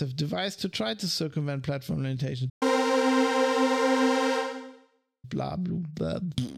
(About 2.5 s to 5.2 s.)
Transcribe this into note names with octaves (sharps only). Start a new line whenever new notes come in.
C4 A#4 C5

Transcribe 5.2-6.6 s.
Blah blah blah.